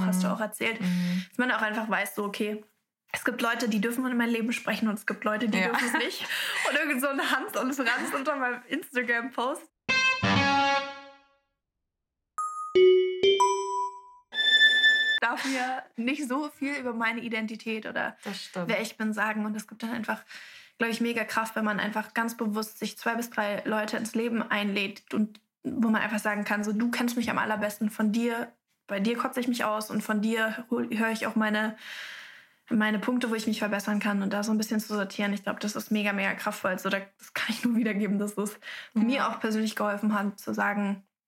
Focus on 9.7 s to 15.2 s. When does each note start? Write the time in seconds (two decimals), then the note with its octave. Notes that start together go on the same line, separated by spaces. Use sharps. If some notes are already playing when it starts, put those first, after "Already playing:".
9.90 C5
10.24 G2
10.36 C#4
12.38 D#6
12.75 F#4
13.23 G4
13.40 B5
14.38 A6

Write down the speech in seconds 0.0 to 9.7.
mhm. hast du auch erzählt, mhm. dass man auch einfach weiß, so okay, es gibt Leute, die dürfen in mein Leben sprechen und es gibt Leute, die ja. dürfen es nicht. Und irgend so ein Hans und Franz unter meinem Instagram-Post